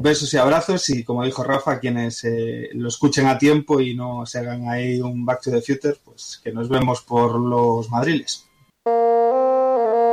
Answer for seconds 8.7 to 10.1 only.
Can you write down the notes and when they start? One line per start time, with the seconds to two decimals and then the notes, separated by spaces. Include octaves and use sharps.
8.86 A#3
9.32 C4
9.77 A#3
9.86 A3
9.93 A#3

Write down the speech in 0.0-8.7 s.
Besos y abrazos. Y como dijo Rafa, quienes eh, lo escuchen a tiempo y no se hagan ahí un Back to the Future, pues que nos vemos por los madriles.